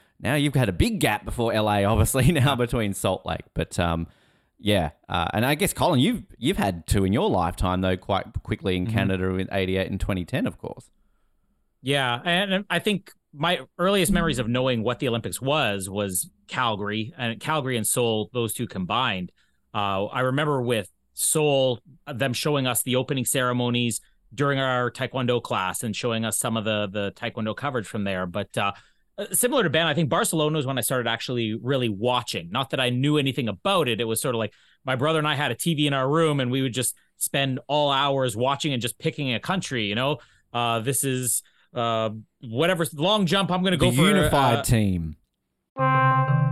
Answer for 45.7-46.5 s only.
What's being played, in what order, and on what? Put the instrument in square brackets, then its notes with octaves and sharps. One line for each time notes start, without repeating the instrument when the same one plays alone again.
[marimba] C#3 [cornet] C4
[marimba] C3
C#3
C3 D#3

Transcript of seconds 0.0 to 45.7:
now you've had a big gap before LA, obviously now between Salt Lake. But um, yeah, uh, and I guess Colin, you've you've had two in your lifetime though, quite quickly in Canada with '88 and 2010, of course. Yeah, and I think my earliest memories of knowing what the Olympics was was Calgary and Calgary and Seoul, those two combined. Uh, I remember with Seoul, them showing us the opening ceremonies during our Taekwondo class and showing us some of the the Taekwondo coverage from there. But uh, similar to Ben, I think Barcelona was when I started actually really watching. Not that I knew anything about it; it was sort of like my brother and I had a TV in our room, and we would just spend all hours watching and just picking a country. You know, uh, this is uh whatever long jump i'm gonna go the for unified uh, team,